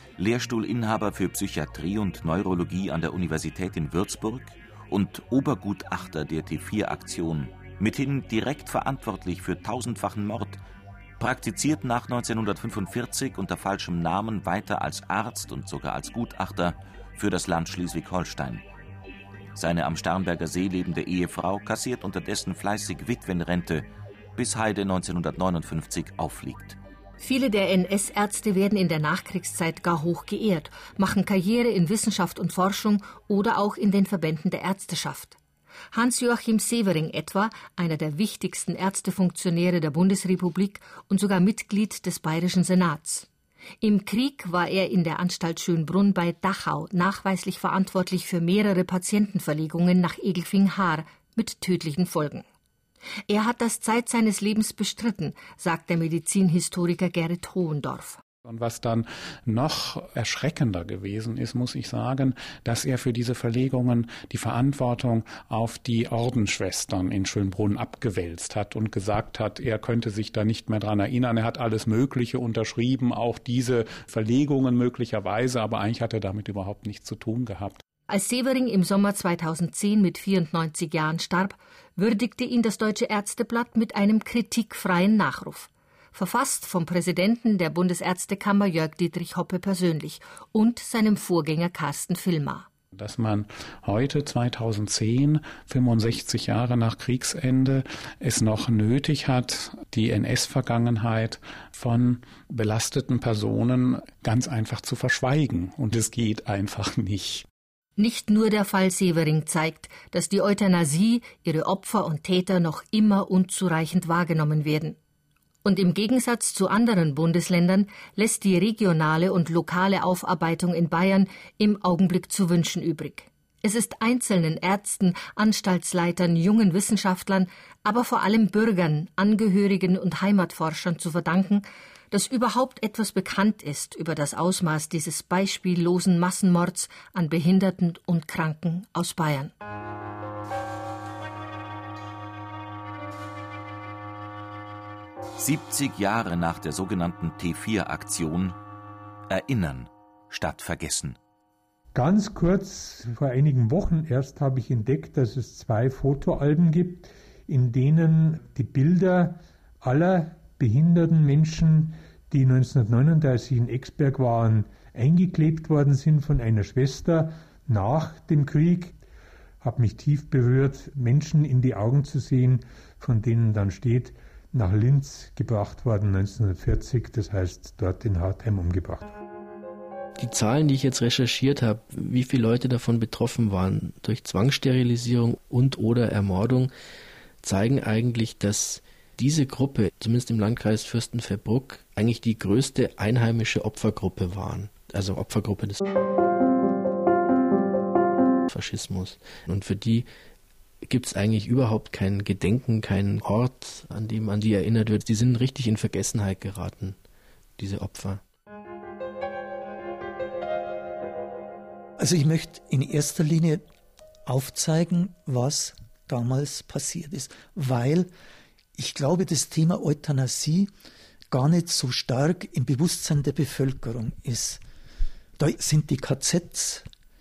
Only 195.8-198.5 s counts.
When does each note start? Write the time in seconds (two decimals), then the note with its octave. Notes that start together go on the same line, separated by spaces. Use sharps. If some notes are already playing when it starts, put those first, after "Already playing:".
Already playing: G3
195.96 C5
196.18 F4
196.40 C4
196.63 G3
196.85 C5
197.07 F4
197.29 C4
197.51 G3
197.74 C5
197.95 F4
198.18 C4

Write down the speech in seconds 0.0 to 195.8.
Lehrstuhlinhaber für Psychiatrie und Neurologie an der Universität in Würzburg und Obergutachter der T4-Aktion, mithin direkt verantwortlich für tausendfachen Mord, praktiziert nach 1945 unter falschem Namen weiter als Arzt und sogar als Gutachter für das Land Schleswig-Holstein. Seine am Starnberger See lebende Ehefrau kassiert unterdessen fleißig Witwenrente, bis Heide 1959 auffliegt. Viele der NS-Ärzte werden in der Nachkriegszeit gar hoch geehrt, machen Karriere in Wissenschaft und Forschung oder auch in den Verbänden der Ärzteschaft. Hans-Joachim Severing etwa, einer der wichtigsten Ärztefunktionäre der Bundesrepublik und sogar Mitglied des Bayerischen Senats. Im Krieg war er in der Anstalt Schönbrunn bei Dachau nachweislich verantwortlich für mehrere Patientenverlegungen nach Egelfing-Haar mit tödlichen Folgen. Er hat das Zeit seines Lebens bestritten, sagt der Medizinhistoriker Gerrit Hohendorf. Und was dann noch erschreckender gewesen ist, muss ich sagen, dass er für diese Verlegungen die Verantwortung auf die Ordensschwestern in Schönbrunn abgewälzt hat und gesagt hat, er könnte sich da nicht mehr dran erinnern. Er hat alles Mögliche unterschrieben, auch diese Verlegungen möglicherweise, aber eigentlich hat er damit überhaupt nichts zu tun gehabt. Als Severing im Sommer 2010 mit 94 Jahren starb, würdigte ihn das Deutsche Ärzteblatt mit einem kritikfreien Nachruf. Verfasst vom Präsidenten der Bundesärztekammer Jörg Dietrich Hoppe persönlich und seinem Vorgänger Carsten Filmer. Dass man heute 2010, 65 Jahre nach Kriegsende, es noch nötig hat, die NS-Vergangenheit von belasteten Personen ganz einfach zu verschweigen. Und es geht einfach nicht. Nicht nur der Fall Severing zeigt, dass die Euthanasie, ihre Opfer und Täter noch immer unzureichend wahrgenommen werden. Und im Gegensatz zu anderen Bundesländern lässt die regionale und lokale Aufarbeitung in Bayern im Augenblick zu wünschen übrig. Es ist einzelnen Ärzten, Anstaltsleitern, jungen Wissenschaftlern, aber vor allem Bürgern, Angehörigen und Heimatforschern zu verdanken, dass überhaupt etwas bekannt ist über das Ausmaß dieses beispiellosen Massenmords an Behinderten und Kranken aus Bayern. 70 Jahre nach der sogenannten T4-Aktion erinnern statt vergessen. Ganz kurz, vor einigen Wochen erst habe ich entdeckt, dass es zwei Fotoalben gibt, in denen die Bilder aller behinderten Menschen, die 1939 in Exberg waren, eingeklebt worden sind von einer Schwester nach dem Krieg. Hat mich tief berührt, Menschen in die Augen zu sehen, von denen dann steht, nach Linz gebracht worden 1940, das heißt dort in Hartheim umgebracht. Die Zahlen, die ich jetzt recherchiert habe, wie viele Leute davon betroffen waren durch Zwangssterilisierung und oder Ermordung, zeigen eigentlich, dass diese Gruppe, zumindest im Landkreis Fürstenfeldbruck, eigentlich die größte einheimische Opfergruppe waren, also Opfergruppe des